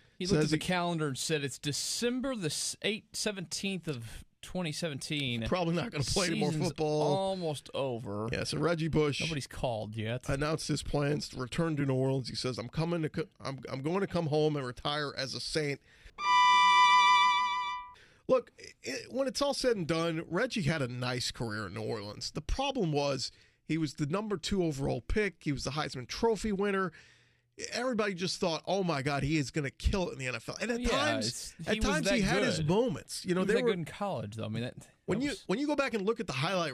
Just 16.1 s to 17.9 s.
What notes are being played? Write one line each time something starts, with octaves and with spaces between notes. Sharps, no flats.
B5 D6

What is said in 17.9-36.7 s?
Look, it, when it's all said and done, Reggie had a nice career in New Orleans. The problem was he was the number two overall pick. He was the Heisman Trophy winner everybody just thought, "Oh my God, he is going to kill it in the NFL." And at yeah, times, at times he had his moments. You know, he they were good in college, though. I mean, that, when that you when you go back and look at the highlight